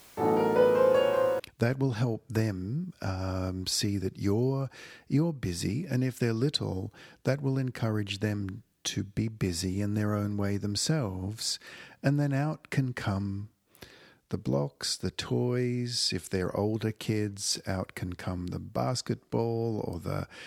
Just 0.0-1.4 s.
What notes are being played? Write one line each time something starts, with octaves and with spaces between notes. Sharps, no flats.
A1 A2 F#3 B3 D#4 A4
A#4
B4
C5
C#5
C5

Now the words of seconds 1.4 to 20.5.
That will help them um, see that you're you're busy, and if they're little, that will encourage them to be busy in their own way themselves, and then out can come the blocks, the toys. If they're older kids, out can come the basketball or the,